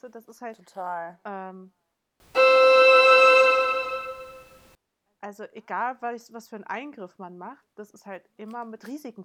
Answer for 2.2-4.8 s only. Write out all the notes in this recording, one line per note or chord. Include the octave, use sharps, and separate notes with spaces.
C5 E6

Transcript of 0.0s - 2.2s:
du? Das ist halt. Total. Ähm,